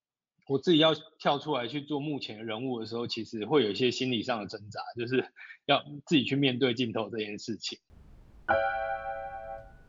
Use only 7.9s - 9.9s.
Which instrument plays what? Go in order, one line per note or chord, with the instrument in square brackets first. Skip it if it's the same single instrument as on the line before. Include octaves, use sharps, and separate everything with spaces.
[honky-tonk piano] C#5 E5 G5 F6 F#6